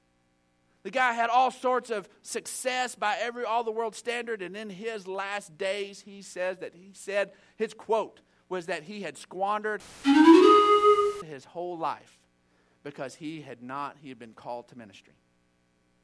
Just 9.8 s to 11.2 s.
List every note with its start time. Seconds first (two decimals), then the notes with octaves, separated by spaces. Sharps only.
10.05 C#4
10.14 D#4
10.23 E4
10.33 F#4
10.42 G#4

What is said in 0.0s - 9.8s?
The guy had all sorts of success by every all the world standard, and in his last days, he says that he said his quote was that he had squandered